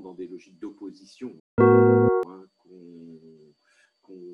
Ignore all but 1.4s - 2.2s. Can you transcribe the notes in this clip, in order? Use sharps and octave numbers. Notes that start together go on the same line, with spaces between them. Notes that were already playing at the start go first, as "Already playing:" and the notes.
A2 B3 F#4 A#4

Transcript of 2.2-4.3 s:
hein, qu'on